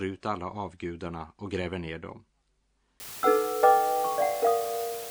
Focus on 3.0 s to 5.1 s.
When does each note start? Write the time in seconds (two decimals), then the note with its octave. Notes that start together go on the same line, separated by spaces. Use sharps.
3.23 D#4 A4 B4 F#5 E6
3.63 B4 D#5 G5 D6
4.04 C#6
4.18 D5 F5 F#5
4.42 A#4 F5 D#6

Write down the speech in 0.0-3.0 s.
ut alla avgudarna och gräver ner dem.